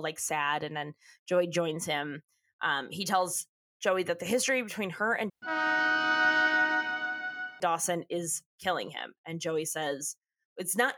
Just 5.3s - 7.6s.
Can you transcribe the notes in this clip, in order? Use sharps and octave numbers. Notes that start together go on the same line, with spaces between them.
D#4 F#5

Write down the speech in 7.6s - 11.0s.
Dawson is killing him, and Joey says, "It's not.